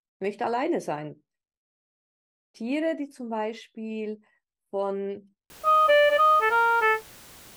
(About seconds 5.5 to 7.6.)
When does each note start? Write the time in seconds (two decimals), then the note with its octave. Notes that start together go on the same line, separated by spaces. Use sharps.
5.65 D#5
5.88 D5
6.10 D5
6.18 D#5
6.41 A4
6.51 A#4
6.81 A4